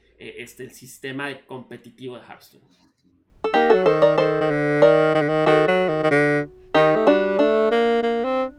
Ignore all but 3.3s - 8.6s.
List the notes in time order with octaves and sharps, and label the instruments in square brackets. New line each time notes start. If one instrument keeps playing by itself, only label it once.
[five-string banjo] A4
[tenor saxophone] A#3 [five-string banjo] D#4 G4
[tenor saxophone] F#3 [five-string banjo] F#4 A4
[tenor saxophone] D#3 [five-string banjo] A4 C5
[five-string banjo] A#4 D5
[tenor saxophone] D#3 [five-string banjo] A4 C5
[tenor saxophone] D#3
D3
[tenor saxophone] D#3 [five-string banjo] A#4 D5
[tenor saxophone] D#3
D3
D#3
[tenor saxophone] D#3 [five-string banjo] F#4 A4
[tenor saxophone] F#3
D#3
D#3
D3
[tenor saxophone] D#3 [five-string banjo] D#4 G4
[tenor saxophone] A3
[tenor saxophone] G3 [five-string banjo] D4 F#4
[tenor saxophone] A3 [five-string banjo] D4
[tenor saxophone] A#3
A#3
C4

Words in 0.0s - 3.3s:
eh, este, el sistema competitivo de Hearthstone?